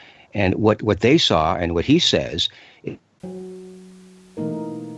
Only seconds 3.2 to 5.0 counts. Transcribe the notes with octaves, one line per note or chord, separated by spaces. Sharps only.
F#3
B2 E3 A3 A#3 D#4 A#4